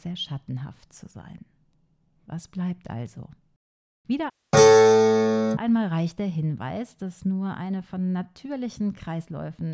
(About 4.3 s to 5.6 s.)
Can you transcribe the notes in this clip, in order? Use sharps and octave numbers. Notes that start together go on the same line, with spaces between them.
A2 A4